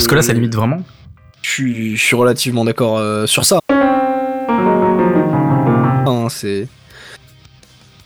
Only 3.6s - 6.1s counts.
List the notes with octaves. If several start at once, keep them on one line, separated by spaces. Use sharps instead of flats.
C#4
C4
A#3
F#3
G#3
F#3
F3
D#3
C#3
C3
A#2
C3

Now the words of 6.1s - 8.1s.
Hein, c'est.